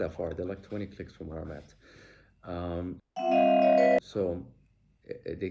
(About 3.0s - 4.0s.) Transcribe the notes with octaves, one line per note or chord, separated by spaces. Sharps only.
G3 C4 F4 E5 F#5
D#5 F5
C#5 D#5
B4 C#5